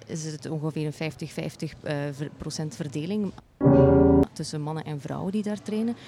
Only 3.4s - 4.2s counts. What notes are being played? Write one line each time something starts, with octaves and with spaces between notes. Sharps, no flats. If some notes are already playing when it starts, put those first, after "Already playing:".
E2 C#3 G3 C#4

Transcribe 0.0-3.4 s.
is het ongeveer een 50-50 eh, ver- procent verdeling